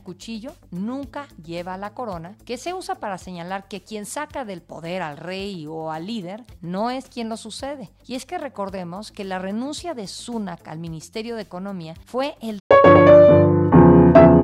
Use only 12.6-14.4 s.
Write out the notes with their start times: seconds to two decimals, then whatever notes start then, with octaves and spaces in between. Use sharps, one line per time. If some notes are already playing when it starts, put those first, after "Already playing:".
12.71 C#5
12.84 G2 D3 F3 C#5
12.95 C#5
13.07 D5
13.28 G2 D3 F3
13.72 E2 C#3 F3
14.15 E2 C#3 F3 E5